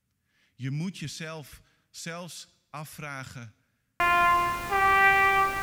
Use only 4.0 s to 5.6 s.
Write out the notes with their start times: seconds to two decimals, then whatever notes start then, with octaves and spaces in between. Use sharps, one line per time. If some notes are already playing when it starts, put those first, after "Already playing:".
Already playing: F4
4.71 G4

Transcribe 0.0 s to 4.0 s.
Je moet jezelf zelfs afvragen,